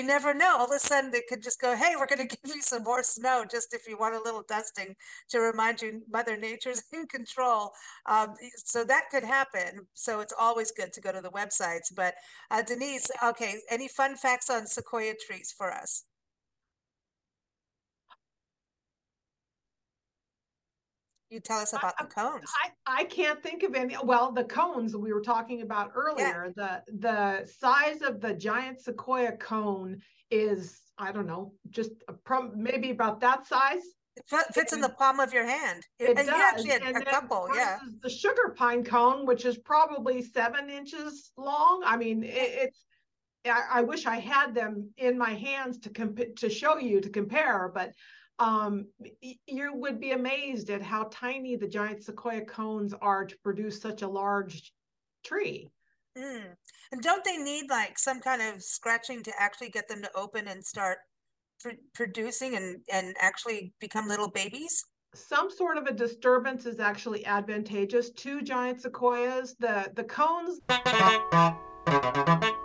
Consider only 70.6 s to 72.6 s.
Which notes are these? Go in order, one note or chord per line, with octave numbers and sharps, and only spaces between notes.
B3
B3
A3
F#3
A3
E3
E3
C#3
B2
C#3
E3
A3